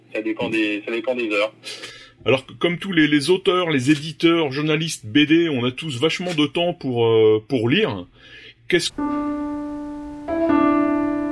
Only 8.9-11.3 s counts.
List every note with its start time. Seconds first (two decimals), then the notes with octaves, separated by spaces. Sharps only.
8.98 D4
10.28 E4
10.49 D4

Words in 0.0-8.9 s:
Ça dépend des, ça dépend des heures. Alors que comme tous les, les auteurs, les éditeurs, journalistes BD, on a tous vachement de temps pour euh, pour lire. Qu'est-ce